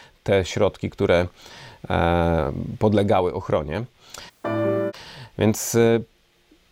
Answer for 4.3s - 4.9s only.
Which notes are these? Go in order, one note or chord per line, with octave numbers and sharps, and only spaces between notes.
A2 D5
G3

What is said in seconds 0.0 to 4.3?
te środki, które e, podlegały ochronie.